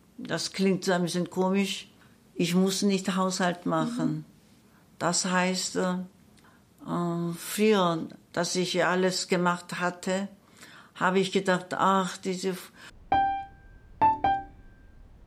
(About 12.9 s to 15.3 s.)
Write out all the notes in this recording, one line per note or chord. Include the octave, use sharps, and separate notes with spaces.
G5
A5
G5